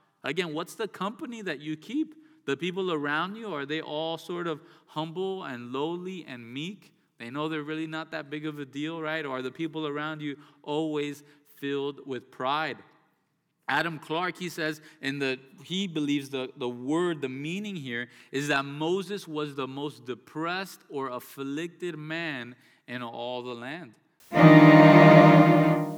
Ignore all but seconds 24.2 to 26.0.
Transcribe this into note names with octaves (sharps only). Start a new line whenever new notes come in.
D#3 E3 G3 D4 D#4 F4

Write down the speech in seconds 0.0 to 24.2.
Again, what's the company that you keep? The people around you, are they all sort of humble and lowly and meek? They know they're really not that big of a deal, right? Or are the people around you always filled with pride? Adam Clarke, he says, in the he believes the, the word, the meaning here is that Moses was the most depressed or afflicted man in all the land.